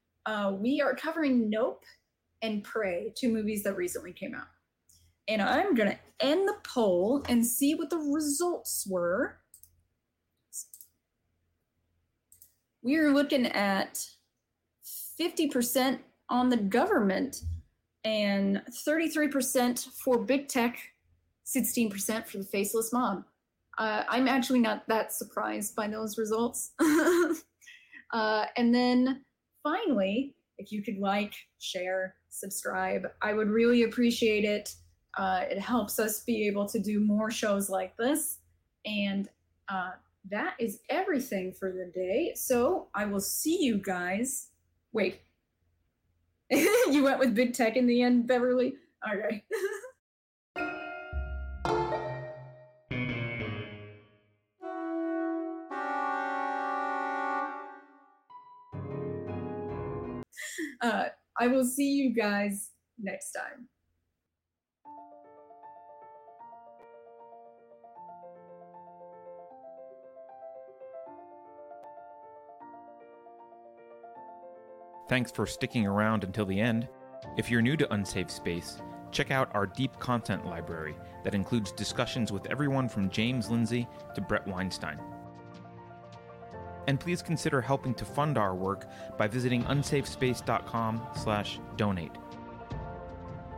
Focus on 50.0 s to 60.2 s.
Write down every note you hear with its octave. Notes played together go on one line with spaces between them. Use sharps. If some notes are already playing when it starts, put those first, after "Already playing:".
D#4 F#4 F5 F6 D#7
C2
C3 F4 A4
D#5 G5
B2
A#2
G#2
E4 F#4
C#4 D4 F#4 G4
B5
G2 C#3 F3 G3 G#3 C4
G3 A3 A#3 C4 D#4 F4
G2 G#3 B3 G#4 A#4 G#5
F#1 B1 E4 F4 C6 D6
B3 A#4 C5